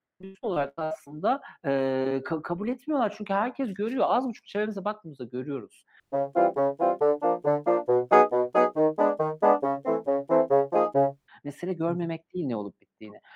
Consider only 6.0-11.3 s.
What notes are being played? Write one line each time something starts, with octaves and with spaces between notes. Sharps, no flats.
C#3
E3 G3 C4 F4
C#3
E3 G3 C4 F4
D3
F3 A#3 D4
D3
F3 A#3 D4
B2
F#3 B3 D#4 G#4
B2
F#3 B3 D#4 G#4
D#3
G#3 B3 D4
D#3
G#3 B3 D4
C#3
E3 A3 C4
C#3
E3 A3 C4
C#3
F3 A#3 D#4 G#4
C#3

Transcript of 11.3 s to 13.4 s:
Mesele görmemek değil ne olup bittiğini.